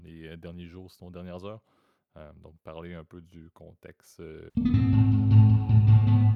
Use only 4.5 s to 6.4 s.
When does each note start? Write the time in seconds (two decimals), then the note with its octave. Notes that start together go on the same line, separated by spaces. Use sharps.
4.57 A#3
4.65 B3
4.73 G#2 C4
4.92 G#2
5.11 G#2
5.30 G#2
5.49 G#2
5.69 G#2
5.87 G#2 A#3
6.06 G#2 B3